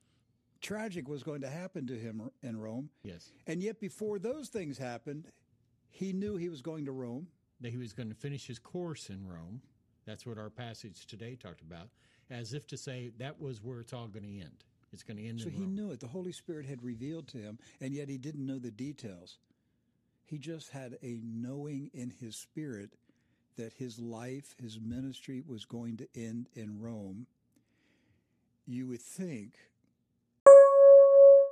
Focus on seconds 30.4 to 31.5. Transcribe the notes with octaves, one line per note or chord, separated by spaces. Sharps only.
C#5